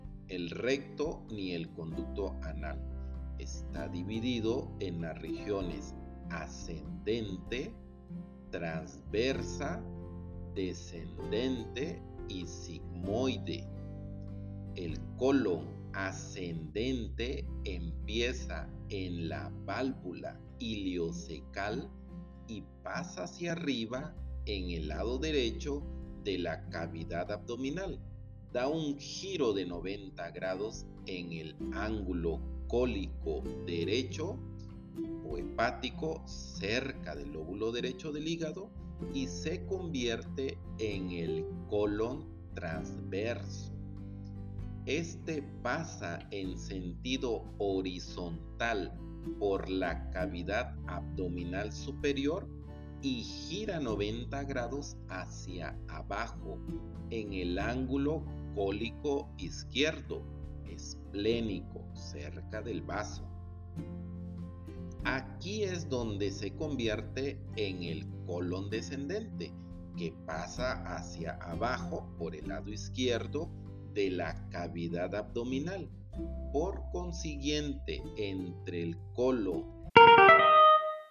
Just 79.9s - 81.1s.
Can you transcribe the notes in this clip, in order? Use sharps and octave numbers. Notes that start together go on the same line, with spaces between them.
A#4
A#4
G4
E5
D#5